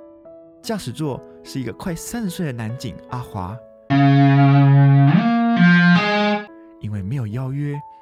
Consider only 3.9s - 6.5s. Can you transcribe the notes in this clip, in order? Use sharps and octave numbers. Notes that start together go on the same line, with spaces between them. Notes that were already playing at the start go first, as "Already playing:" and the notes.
Already playing: C#3
A#3
F3
G#3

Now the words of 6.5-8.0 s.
因为没有邀约，